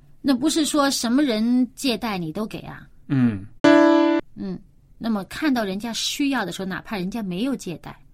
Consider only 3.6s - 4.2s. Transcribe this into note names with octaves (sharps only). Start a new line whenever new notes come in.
D4 E4